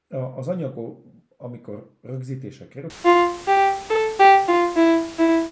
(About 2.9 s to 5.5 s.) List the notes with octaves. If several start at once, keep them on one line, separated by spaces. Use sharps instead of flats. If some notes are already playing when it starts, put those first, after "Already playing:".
F4
G4
A4
G4
F4
E4
E4